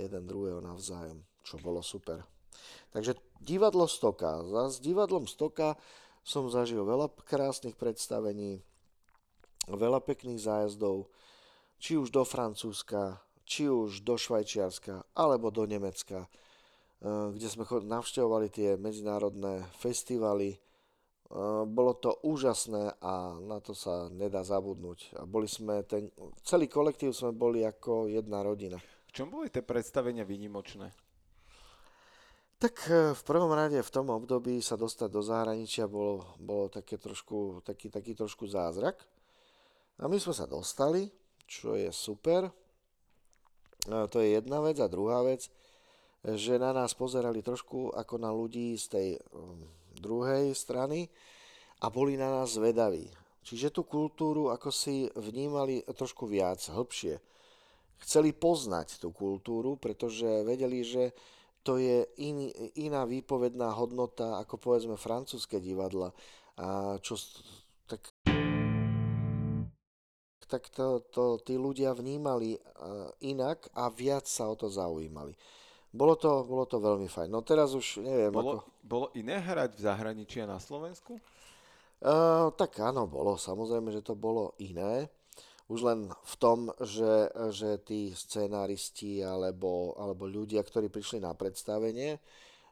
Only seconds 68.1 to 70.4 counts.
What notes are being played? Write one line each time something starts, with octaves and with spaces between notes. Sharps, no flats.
A1 D2 A2 D3